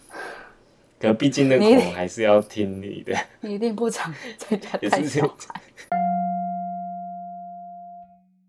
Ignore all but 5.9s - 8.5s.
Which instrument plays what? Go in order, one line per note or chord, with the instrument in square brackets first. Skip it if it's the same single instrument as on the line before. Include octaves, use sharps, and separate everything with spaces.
[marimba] F#3 [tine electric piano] F5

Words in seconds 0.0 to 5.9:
可毕竟那个恐龙还是要听你的。你一定不常在家 带小孩，